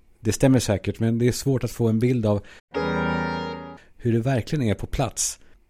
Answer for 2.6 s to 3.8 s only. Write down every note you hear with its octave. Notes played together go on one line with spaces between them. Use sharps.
E2 G3 C#4 G#4 A#4 B4